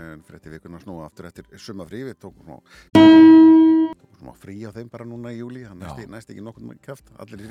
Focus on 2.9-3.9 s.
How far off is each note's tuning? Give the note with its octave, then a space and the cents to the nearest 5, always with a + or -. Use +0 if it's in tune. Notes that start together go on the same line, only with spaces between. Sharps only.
E4 -45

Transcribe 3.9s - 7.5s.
smá frí á þeim bara núna í júli, það næst, ekki nokkuð kæft, allir í